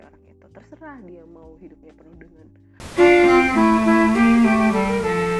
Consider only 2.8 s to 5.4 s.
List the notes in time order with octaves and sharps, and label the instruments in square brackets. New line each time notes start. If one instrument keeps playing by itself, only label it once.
[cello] D4 [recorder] F4
[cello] C4
[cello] A3 [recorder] E4
[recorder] E4
[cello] A#3 [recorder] G4
[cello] A3 [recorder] G4
[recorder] G4
[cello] G3 [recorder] A4
[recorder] A#4
[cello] F3 [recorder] A4